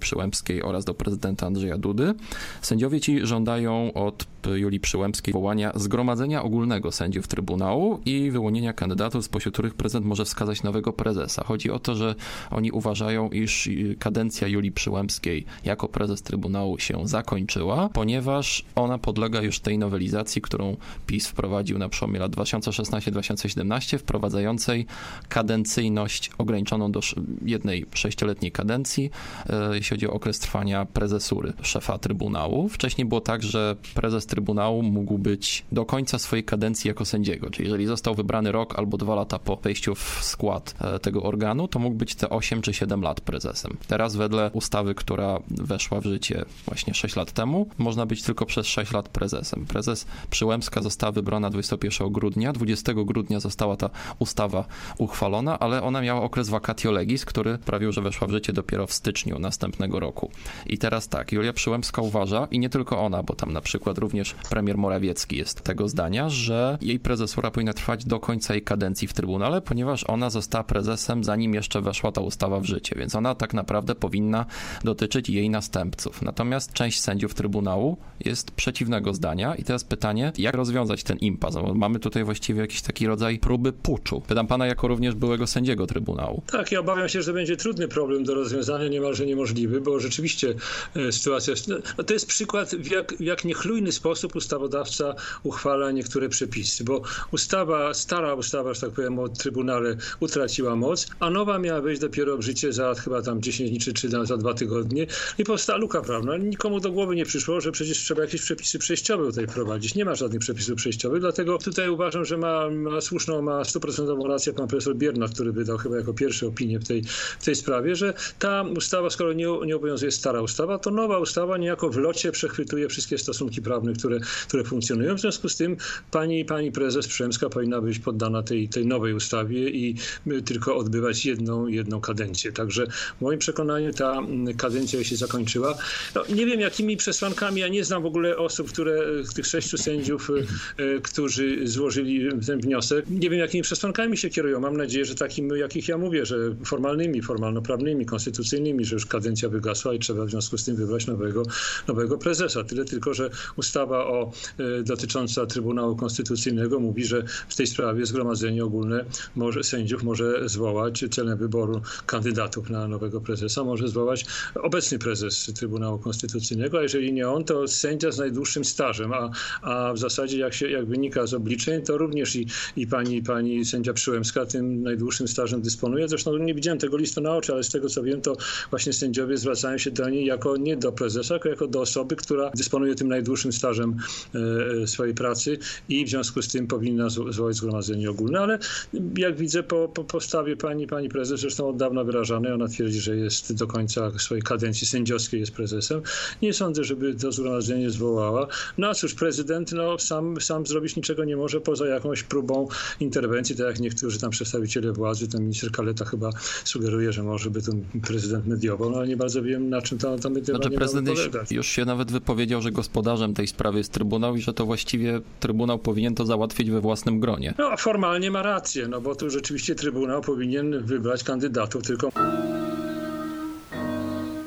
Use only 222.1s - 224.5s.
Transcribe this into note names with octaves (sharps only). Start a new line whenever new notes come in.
A#2 E3 D#4 E6
G1 D#4 A#6